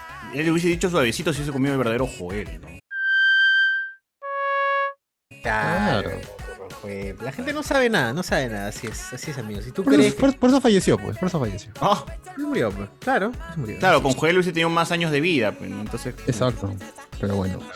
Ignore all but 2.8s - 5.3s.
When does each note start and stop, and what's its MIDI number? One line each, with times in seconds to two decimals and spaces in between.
2.93 3.94 91
4.24 4.89 73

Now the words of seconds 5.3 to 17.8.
Claro. La gente no sabe nada, no sabe nada, así es, así es amigos. Si tú Por crees eso, por- por eso falleció, pues, por eso falleció. Ah, murió, pues, claro, murió. claro, con Joel hubiese tenido más años de vida, pues, entonces. Exacto. Pero bueno.